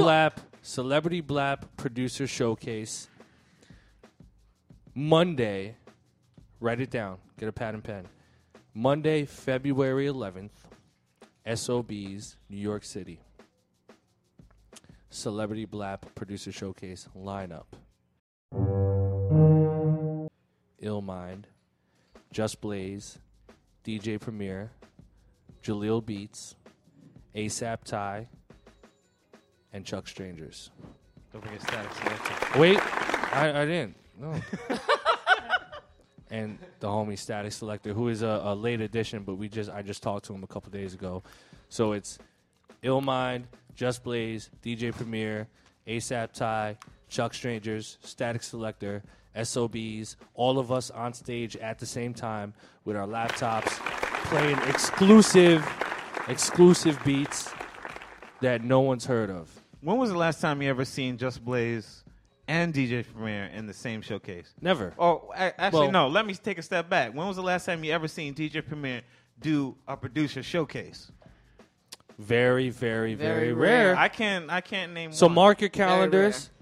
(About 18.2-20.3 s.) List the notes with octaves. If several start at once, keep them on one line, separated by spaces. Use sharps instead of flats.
G2
D#3